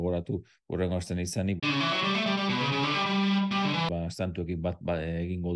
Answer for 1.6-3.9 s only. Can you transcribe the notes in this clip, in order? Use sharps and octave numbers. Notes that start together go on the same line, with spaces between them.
D3
C#3
E3
F#3
G3
A3
G3
G3
B2
C#3
C#3
D3
G3
G3
G3
D3
E3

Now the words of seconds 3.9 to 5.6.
ba, estantuekin bat ba, egingo